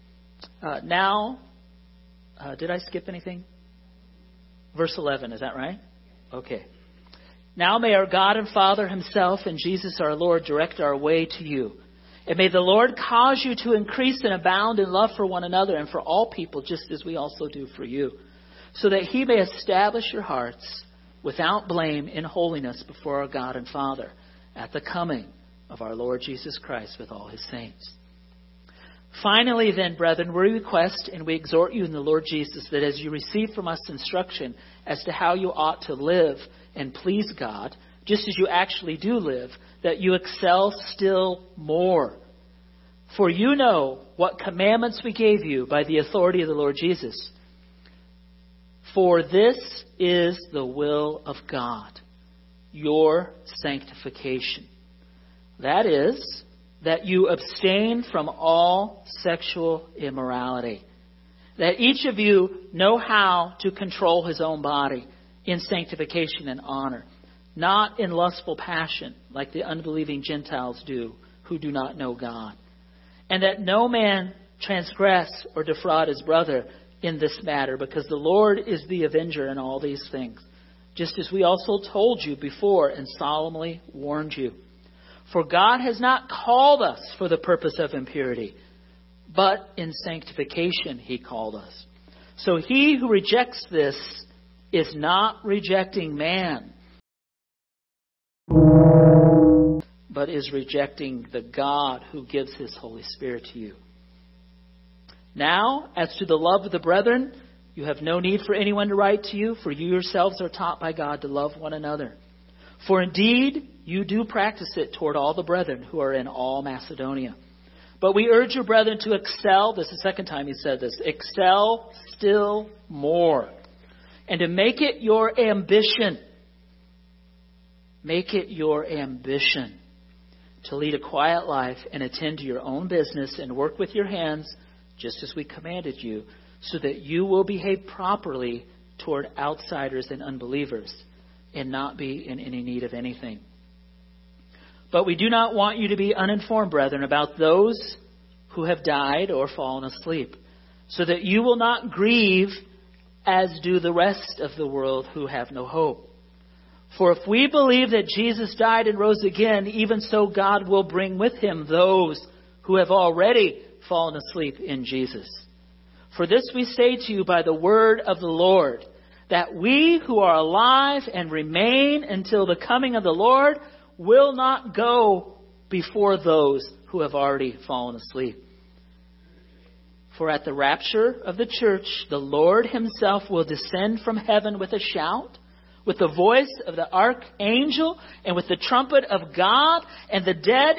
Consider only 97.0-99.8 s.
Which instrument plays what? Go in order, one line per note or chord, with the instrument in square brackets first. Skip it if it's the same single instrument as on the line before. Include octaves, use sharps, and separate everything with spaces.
[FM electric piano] C2 [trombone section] D#3 E3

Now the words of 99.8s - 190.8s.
but is rejecting the God who gives his Holy Spirit to you. Now, as to the love of the brethren, you have no need for anyone to write to you, for you yourselves are taught by God to love one another. For indeed, you do practice it toward all the brethren who are in all Macedonia. But we urge you, brethren, to excel. This is the second time he said this. Excel still more. And to make it your ambition. Make it your ambition to lead a quiet life and attend to your own business and work with your hands, just as we commanded you, so that you will behave properly toward outsiders and unbelievers and not be in any need of anything. But we do not want you to be uninformed, brethren, about those who have died or fallen asleep, so that you will not grieve as do the rest of the world who have no hope. For if we believe that Jesus died and rose again, even so God will bring with him those who have already fallen asleep in Jesus. For this we say to you by the word of the Lord, that we who are alive and remain until the coming of the Lord will not go before those who have already fallen asleep. For at the rapture of the church, the Lord himself will descend from heaven with a shout, with the voice of the archangel, and with the trumpet of God, and the dead